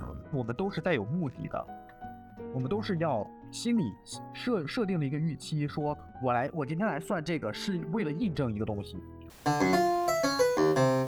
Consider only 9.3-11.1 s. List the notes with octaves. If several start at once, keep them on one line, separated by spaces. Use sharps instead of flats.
D3
F#2
F4
E5
C#4
B4
D#2
C3